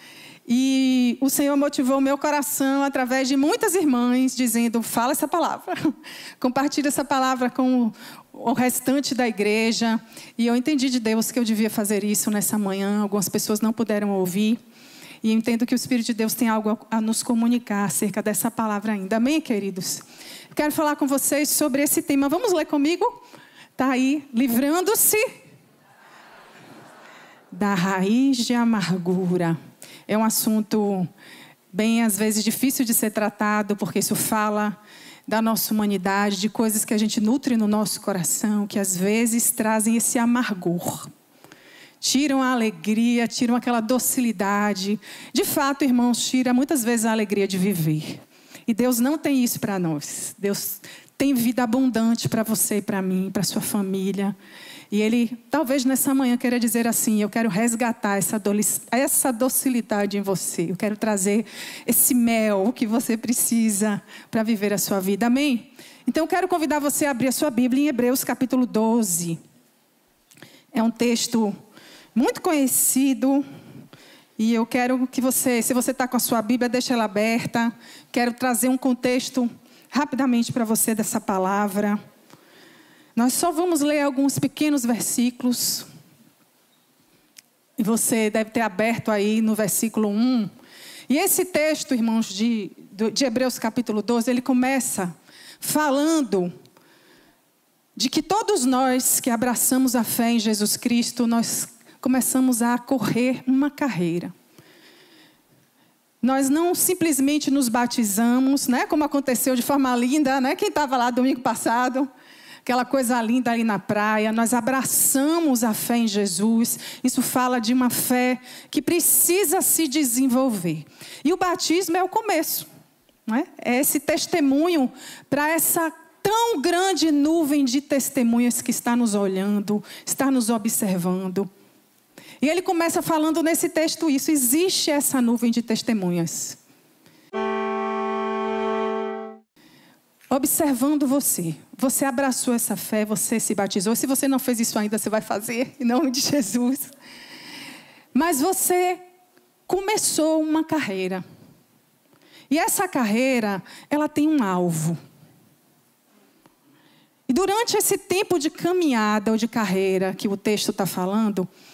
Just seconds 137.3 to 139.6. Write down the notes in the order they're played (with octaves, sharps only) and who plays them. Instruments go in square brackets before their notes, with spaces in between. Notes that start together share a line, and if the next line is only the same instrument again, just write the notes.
[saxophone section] A3 G4